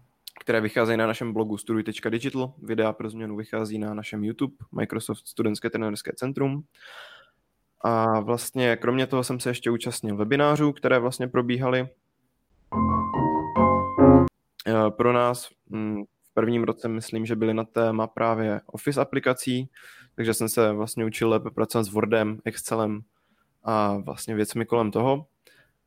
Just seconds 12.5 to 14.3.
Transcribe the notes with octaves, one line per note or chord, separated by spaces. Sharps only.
F1 C6
C#6
C6
D#2 D#3 A#5
A#5
F#1 C6
F2 C#3 F3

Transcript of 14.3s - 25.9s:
pro nás. Mm, v prvním roce myslím, že byly na téma právě Office aplikací, takže jsem se vlastně učil lépe pracovat s Wordem, Excelem a vlastně věcmi kolem toho.